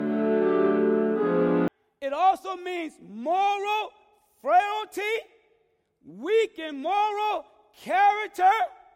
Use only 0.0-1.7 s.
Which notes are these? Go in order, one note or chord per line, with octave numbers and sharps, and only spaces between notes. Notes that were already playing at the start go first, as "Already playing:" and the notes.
Already playing: D3 F#3 A3
G4
F3 G#3 B3 D4 G#4